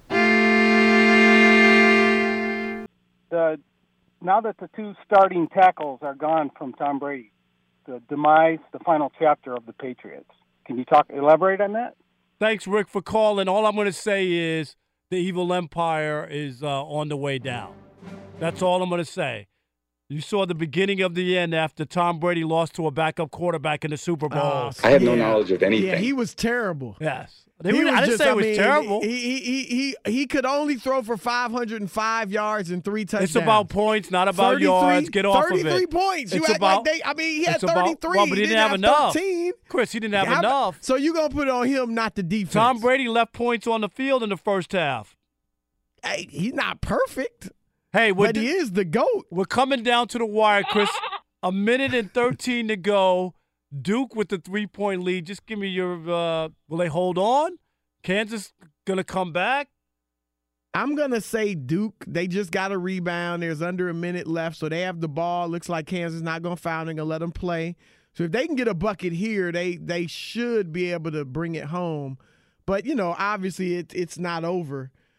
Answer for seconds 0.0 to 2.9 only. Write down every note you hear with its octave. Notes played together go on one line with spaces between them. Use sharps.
A3 F4 G4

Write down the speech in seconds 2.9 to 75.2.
the now that the two starting tackles are gone from Tom Brady, the demise, the final chapter of the Patriots. Can you talk elaborate on that? Thanks, Rick, for calling. All I'm going to say is the evil empire is uh, on the way down. That's all I'm going to say. You saw the beginning of the end after Tom Brady lost to a backup quarterback in the Super Bowl. Oh, I have yeah. No knowledge of anything. Yeah, he was terrible. Yes. He They were- I didn't just- say it was mean, terrible. He, he he he he could only throw for 505 yards and three touchdowns. It's about points, not about yards. Get off of it. 33 points. You It's act about- like they. I mean, he had it's about- 33. well, but he didn't have enough. 13. Chris, he didn't have How- enough. So you're gonna put it on him, not the defense? Tom Brady left points on the field in the first half. Hey, he's not perfect. Hey, we're but he is the goat. We're coming down to the wire, Chris. A minute and 13 to go. Duke with the three point lead. Just give me your. Uh, will they hold on? Kansas going to come back? I'm gonna say Duke. They just got a rebound. There's under a minute left, so they have the ball. Looks like Kansas not gonna foul. They're gonna let them play. So if they can get a bucket here, they they should be able to bring it home. But you know, obviously, it, it's not over.